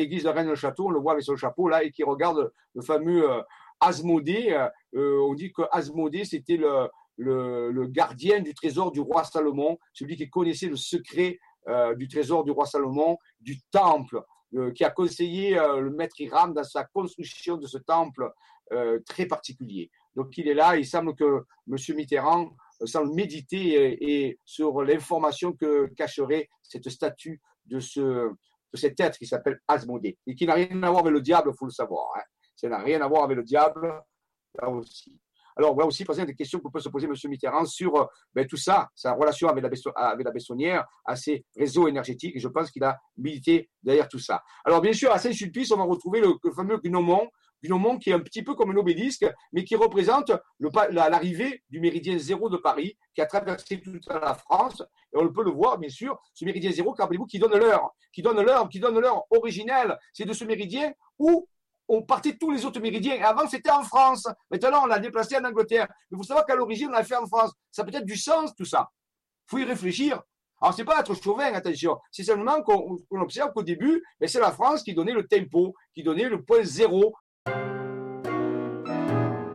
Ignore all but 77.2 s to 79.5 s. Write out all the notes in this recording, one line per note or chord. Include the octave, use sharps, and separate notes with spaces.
C3 G3 G#3 G4 C5 F5
B2 A#3 C4 D#4 F#4 D#5 F5
E3 B3 D4 D#5 E6
F#2 A#2 G4 G#4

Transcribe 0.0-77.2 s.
l'église de Rennes-le-Château, on le voit avec son chapeau là, et qui regarde le fameux euh, Asmodée. Euh, euh, on dit que Asmodée, c'était le, le, gardien du trésor du roi Salomon, celui qui connaissait le secret du trésor du roi Salomon, du temple, qui a conseillé le maître Hiram dans sa construction de ce temple très particulier. Donc il est là, il semble que M. Mitterrand sans méditer et, sur l'information que cacherait cette statue de ce de cet être qui s'appelle Asmodée et qui n'a rien à voir avec le diable, faut le savoir. Hein. Ça n'a rien à voir avec le diable, là aussi. Alors, voilà aussi poser des questions que peut se poser M. Mitterrand sur ben, tout ça, sa relation avec la, avec la Bessonnière, à ses réseaux énergétiques, et je pense qu'il a milité derrière tout ça. Alors, bien sûr, à Saint-Sulpice, on va retrouver le, le fameux gnomon, Gnomon qui est un petit peu comme un obélisque, mais qui représente l'arrivée du méridien zéro de Paris, qui a traversé toute la France. Et on peut le voir, bien sûr, ce méridien zéro, rappelez-vous, qui donne l'heure, qui donne l'heure, qui donne l'heure originelle. C'est de ce méridien où on partait tous les autres méridiens. avant, c'était en France. Maintenant, on l'a déplacé en Angleterre. Mais vous savez qu'à l'origine, on l'a fait en France. Ça peut être du sens, tout ça. Faut y réfléchir. Alors, c'est pas être chauvin, attention. C'est seulement qu'on observe qu'au début, ben, c'est la France qui donnait le tempo, qui donnait le point zéro